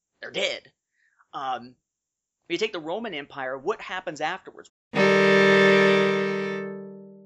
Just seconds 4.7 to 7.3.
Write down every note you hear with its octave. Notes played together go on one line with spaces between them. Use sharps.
D#3 G3 A4